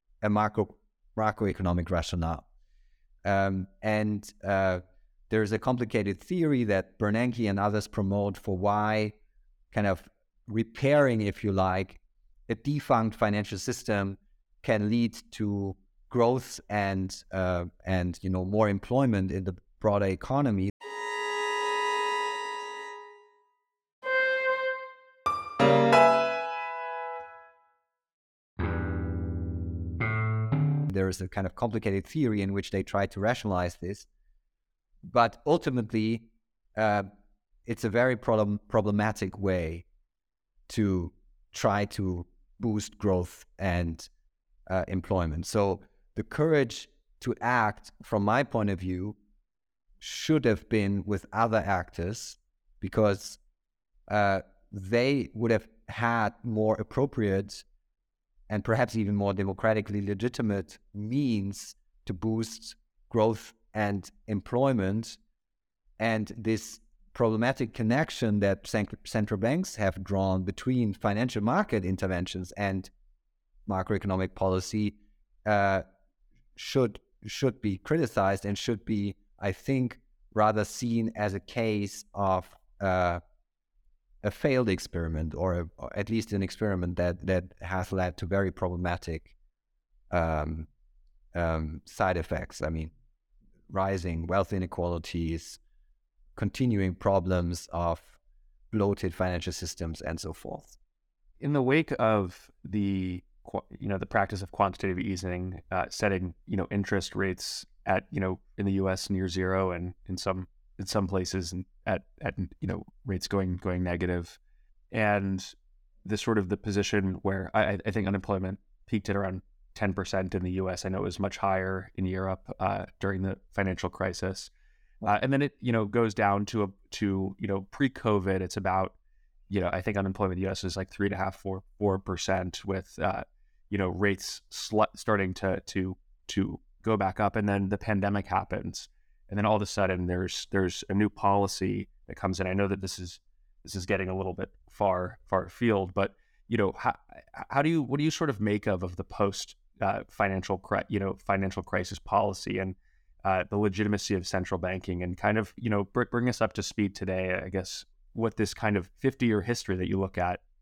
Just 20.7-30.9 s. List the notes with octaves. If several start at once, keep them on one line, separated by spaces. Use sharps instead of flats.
G#4 A#5 B5
C5
D6
C#3 G3 A#3
B4 E5 G#5
E2 G2
A2
D3 C4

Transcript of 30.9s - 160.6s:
There is a kind of complicated theory in which they try to rationalize this. But ultimately, uh, it's a very problem- problematic way to try to boost growth and uh, employment. So the courage to act, from my point of view, should have been with other actors because uh, they would have had more appropriate and perhaps even more democratically legitimate means to boost growth and employment. And this problematic connection that central banks have drawn between financial market interventions and macroeconomic policy uh, should should be criticized and should be, I think, rather seen as a case of uh, a failed experiment or, a, or, at least an experiment that that has led to very problematic um, um, side effects. I mean, rising wealth inequalities, continuing problems of bloated financial systems, and so forth. In the wake of the you know the practice of quantitative easing, uh, setting you know interest rates at you know in the U.S. near zero and in some in some places at at you know rates going going negative, and the sort of the position where I, I think unemployment peaked at around ten percent in the U.S. I know it was much higher in Europe uh, during the financial crisis, uh, and then it you know goes down to a to you know pre-COVID it's about you know I think unemployment in the U.S. is like three and a half four four percent with uh, you know rates sl- starting to to to go back up, and then the pandemic happens and then all of a sudden there's there's a new policy that comes in. I know that this is this is getting a little bit far far afield, but you know how how do you what do you sort of make of of the post uh, financial you know financial crisis policy and uh, the legitimacy of central banking and kind of you know br- bring us up to speed today. I guess what this kind of 50 year history that you look at,